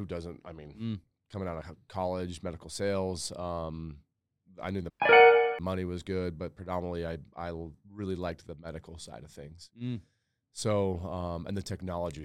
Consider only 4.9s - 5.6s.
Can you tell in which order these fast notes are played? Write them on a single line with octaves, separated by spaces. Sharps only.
G#5 D5 A#4 F#5